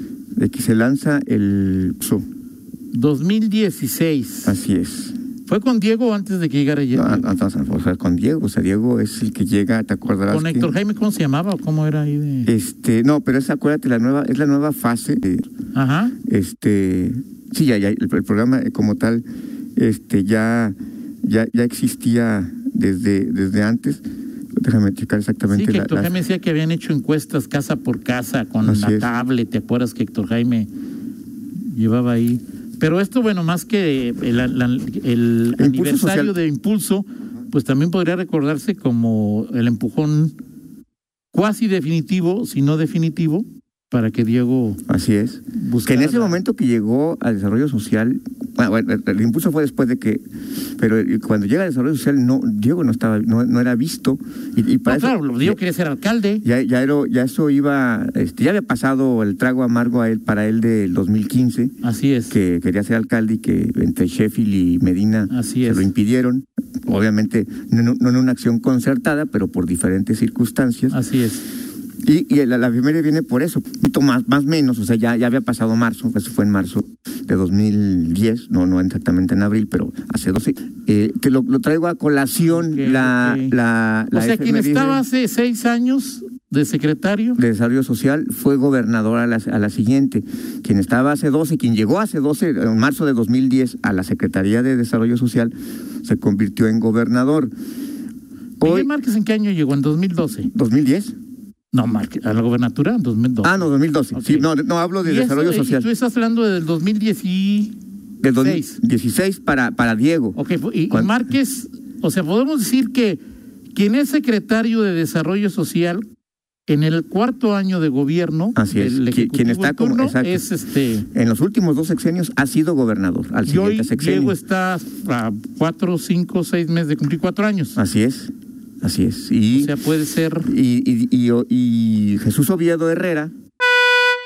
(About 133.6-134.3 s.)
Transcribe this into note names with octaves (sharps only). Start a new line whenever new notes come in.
B4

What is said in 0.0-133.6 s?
de que se lanza el PSO. 2016. Así es. ¿Fue con Diego antes de que llegara No, ya? no, no, o sea, con Diego, o sea, Diego es el que llega, ¿te acordarás? ¿Con que- Héctor Jaime cómo se llamaba o cómo era ahí de...? Este, no, pero es, acuérdate, la nueva, es la nueva fase. de, Ajá. este, sí, ya, ya, el, el programa como tal, este, ya, ya, ya existía desde, desde antes. Déjame checar exactamente Sí, que Héctor la- Jaime decía que habían hecho encuestas casa por casa con Así la es. tablet. ¿Te acuerdas que Héctor Jaime llevaba ahí? Pero esto, bueno, más que el, la- el impulso aniversario social. de Impulso, pues también podría recordarse como el empujón cuasi definitivo, si no definitivo, para que Diego Así es. Que en ese la- momento que llegó al desarrollo social, bueno, bueno, el, el impulso fue después de que, pero cuando llega al desarrollo social, no, Diego no estaba, no, no era visto y, y para No, eso- claro, Diego quería ser alcalde. ya, ya, era- ya eso iba, este, ya había pasado el trago amargo a él para él del 2015, Así es. que quería ser alcalde y que entre Sheffield y Medina Así se lo impidieron. Obviamente, no, no en una acción concertada, pero por diferentes circunstancias. Así es. Y, y la, la efeméride viene por eso, un poquito más, más menos, o sea, ya, ya había pasado marzo, pues fue en marzo de 2010, no, no exactamente en abril, pero hace 12. Eh, que lo, lo traigo a colación la, ok. la, la o sea, quien estaba hace seis años de secretario. de Desarrollo Social fue gobernador a la, a la siguiente. Quien estaba hace 12, quien llegó hace 12, en marzo de 2010, a la Secretaría de Desarrollo Social, se convirtió en gobernador. Hoy, Miguel Márquez, ¿en qué año llegó? En 2012. 2010. No, Márquez, a la gobernatura en 2012. Ah, no, 2012. Ok. Sí, no, no hablo de eso, Desarrollo y Social. tú estás hablando del 2010 y... Del Seis. 2016 para, para Diego. Ok, y, y ¿Cuán- Márquez, o sea, podemos decir que quien es secretario de Desarrollo Social en el cuarto año de gobierno Así es. quien está como- exacto. es este En los últimos dos sexenios ha sido gobernador. Al hoy siguiente sexenio. Diego está a cuatro, cinco, seis meses de cumplir cuatro años. Así es. Así es. Y, O sea, puede ser y, y, y- y Jesús Oviedo Herrera